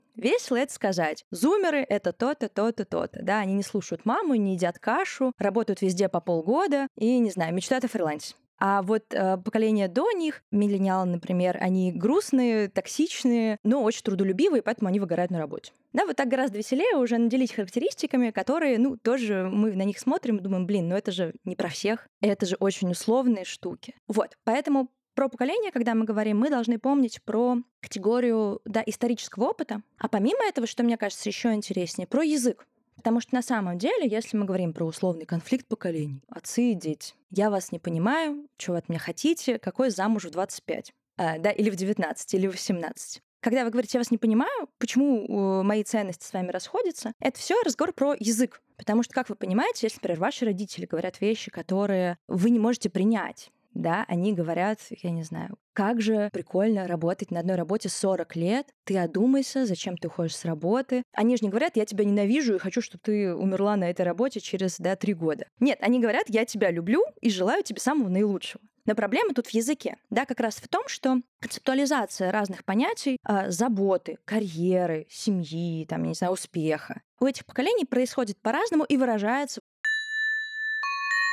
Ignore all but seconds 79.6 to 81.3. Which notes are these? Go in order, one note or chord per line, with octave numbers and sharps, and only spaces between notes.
A6
C#6
A#6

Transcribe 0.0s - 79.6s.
Весело это сказать. Зумеры— это то-то, то-то, то-то. Да, они не слушают маму, не едят кашу, работают везде по полгода и, не знаю, мечтают о фрилансе. А вот э, поколение до них, миллениалы, например, они грустные, токсичные, но очень трудолюбивые, поэтому они выгорают на работе. Да, вот так гораздо веселее уже наделить характеристиками, которые, ну, тоже мы на них смотрим и думаем, блин, ну это же не про всех, это же очень условные штуки. Вот, поэтому про поколение, когда мы говорим, мы должны помнить про категорию да, исторического опыта. А помимо этого, что мне кажется еще интереснее, про язык. Потому что на самом деле, если мы говорим про условный конфликт поколений, отцы и дети, я вас не понимаю, вы от меня хотите, какой замуж в 25, а, да, или в 19, или в 18. Когда вы говорите, я вас не понимаю, почему мои ценности с вами расходятся, это все разговор про язык. Потому что, как вы понимаете, если, например, ваши родители говорят вещи, которые вы не можете принять, да, они говорят, я не знаю, как же прикольно работать на одной работе 40 лет, ты одумайся, зачем ты уходишь с работы. Они же не говорят, я тебя ненавижу и хочу, чтобы ты умерла на этой работе через, да, три года. Нет, они говорят, я тебя люблю и желаю тебе самого наилучшего. Но проблема тут в языке, да, как раз в том, что концептуализация разных понятий, э, заботы, карьеры, семьи, там, я не знаю, успеха, у этих поколений происходит по-разному и выражается